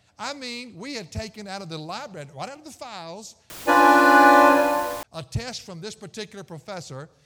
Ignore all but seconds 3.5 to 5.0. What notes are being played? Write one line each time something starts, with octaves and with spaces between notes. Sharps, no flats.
C#4 D4 F4 B4 D5 G#5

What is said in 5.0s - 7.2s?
a test from this particular professor,